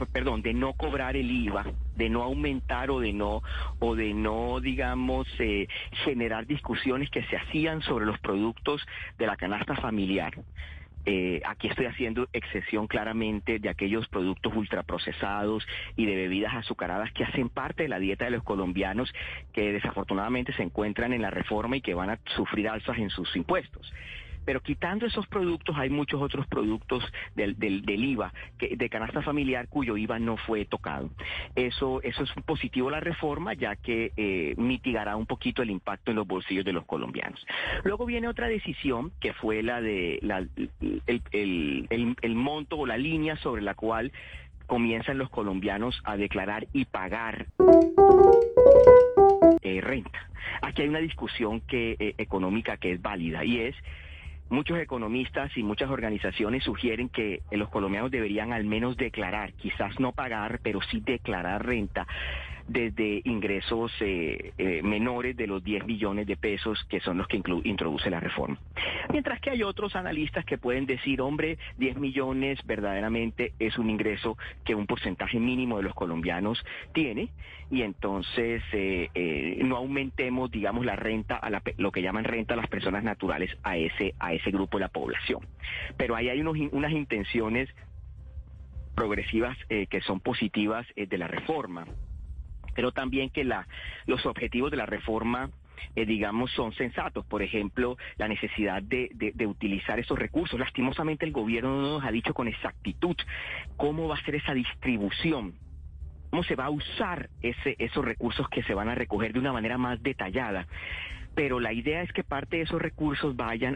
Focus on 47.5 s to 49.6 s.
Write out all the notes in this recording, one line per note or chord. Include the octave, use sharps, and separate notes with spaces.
F#4
E4
G4
F#4
G4
A#4
B4
C#5
B4
B4
G4
E4